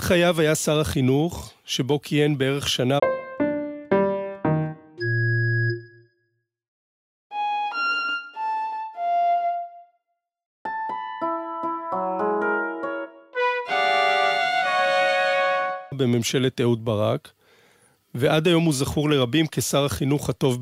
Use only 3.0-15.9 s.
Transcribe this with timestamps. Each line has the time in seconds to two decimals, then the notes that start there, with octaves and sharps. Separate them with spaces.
3.02 C5
3.40 D4
3.91 G3
4.45 D#3
5.00 A#2 G#6
7.33 G#5
7.74 F6
8.35 A5
8.96 F5
10.65 A5
10.89 B5
11.22 E4
11.63 E4
11.92 F#3
12.19 G#3
12.41 A#4
12.83 C#5
13.36 B4
13.69 G4 G#4 D5 F5 F#5
14.65 C#5 D#5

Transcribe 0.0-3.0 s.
חייו היה שר החינוך, שבו כיהן בערך שנה